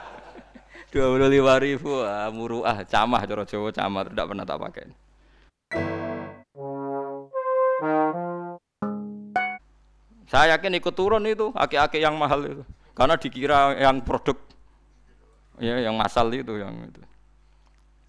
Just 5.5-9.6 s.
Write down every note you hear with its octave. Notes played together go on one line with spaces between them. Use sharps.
G1 E3 E5 B6
C#3
C5
D#3
F3
G#3
F#5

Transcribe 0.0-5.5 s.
Dua puluh lima ribu, ah, muruah, camah, cara Jawa camah, tidak pernah tak pakai.